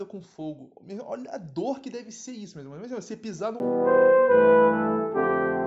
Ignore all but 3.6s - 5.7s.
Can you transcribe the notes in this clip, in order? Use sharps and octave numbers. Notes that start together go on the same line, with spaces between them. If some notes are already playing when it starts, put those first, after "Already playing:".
Already playing: E2 B2 G3 B3
C5
G2 E3 A3 B4
A4
F2 D3 A3 C4 G4